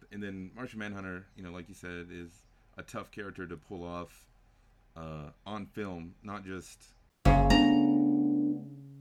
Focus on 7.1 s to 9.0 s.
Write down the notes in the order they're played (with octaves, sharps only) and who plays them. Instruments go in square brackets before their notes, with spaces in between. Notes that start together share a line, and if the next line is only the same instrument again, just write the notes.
[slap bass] F#1 [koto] C#3
[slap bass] A3 B3 D4 [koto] A#5